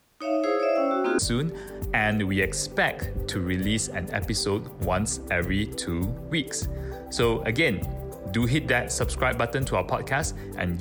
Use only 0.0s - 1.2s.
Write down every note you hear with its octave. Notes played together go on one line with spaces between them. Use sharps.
D#4 C#5 E5 F5
E4 G#4 C5 F5 D#6
C#5 D5 E5
C#4 C5 G5 E6
F#4
A#3 C4 D#4 F4 F#4 G#4